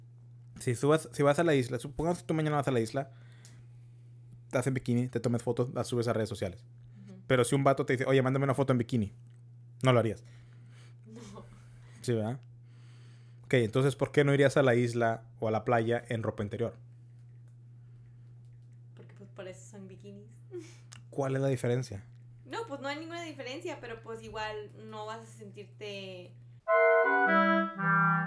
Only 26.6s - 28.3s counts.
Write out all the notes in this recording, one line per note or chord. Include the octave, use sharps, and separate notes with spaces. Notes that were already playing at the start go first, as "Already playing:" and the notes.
A#4 E5 F#5 C6
C#4 G4 B4 F#5
G3 E4
E3 G3